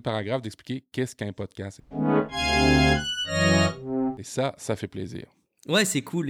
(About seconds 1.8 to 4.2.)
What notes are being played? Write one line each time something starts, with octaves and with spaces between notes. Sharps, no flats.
D#3 G#3 A3 B3 C#4
D2 C3 F5 G#5 C6 G#6
F#6
F#2 E3 C#5 D#5 F6 A#6
C3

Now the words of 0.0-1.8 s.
paragraphes d'expliquer qu'est-ce qu'un podcast.